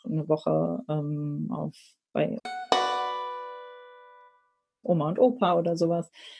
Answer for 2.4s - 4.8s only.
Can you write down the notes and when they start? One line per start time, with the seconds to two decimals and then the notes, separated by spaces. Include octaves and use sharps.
2.45 F#5
2.72 F#4 B4 D5